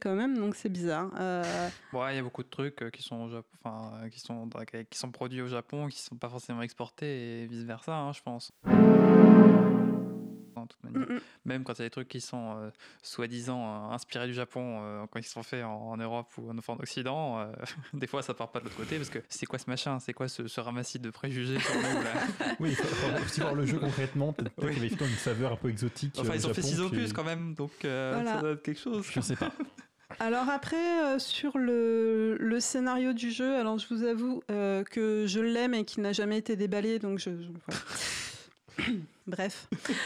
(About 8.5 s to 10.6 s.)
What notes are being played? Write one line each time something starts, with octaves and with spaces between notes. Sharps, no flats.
B2 D#3 F#3 G#3 A3 C4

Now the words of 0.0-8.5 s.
quand même, donc c'est bizarre. Euh, Ouais, il y a beaucoup de trucs euh, qui sont, au enfin, qui sont, qui sont produits au Japon, qui sont pas forcément exportés et vice versa, je pense,